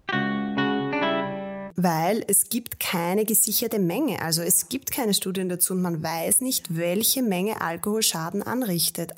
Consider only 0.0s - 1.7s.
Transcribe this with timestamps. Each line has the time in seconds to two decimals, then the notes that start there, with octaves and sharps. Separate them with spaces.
0.09 G4
0.13 C#2 F#4
0.57 C#3 F#4
0.93 D4
1.01 G3 E4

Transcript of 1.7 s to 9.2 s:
Weil es gibt keine gesicherte Menge. Also es gibt keine Studien dazu und man weiß nicht, welche Menge Alkohol Schaden anrichtet.